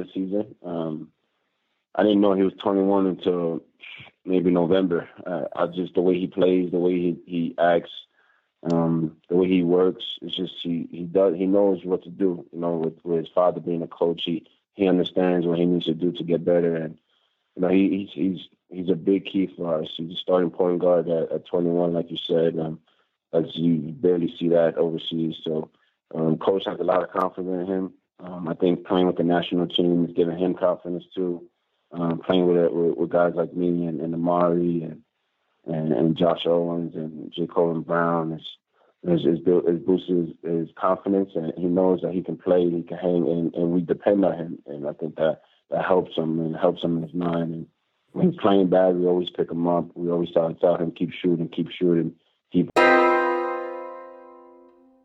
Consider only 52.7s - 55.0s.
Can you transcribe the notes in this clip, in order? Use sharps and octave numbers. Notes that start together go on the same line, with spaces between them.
C4 F4 B4 C5 D#5